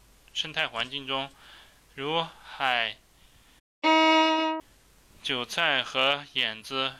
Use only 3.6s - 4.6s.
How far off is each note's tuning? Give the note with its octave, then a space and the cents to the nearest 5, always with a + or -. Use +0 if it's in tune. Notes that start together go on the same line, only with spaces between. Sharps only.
D#4 +40